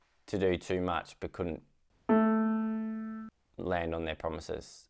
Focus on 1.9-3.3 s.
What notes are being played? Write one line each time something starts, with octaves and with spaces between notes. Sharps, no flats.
A3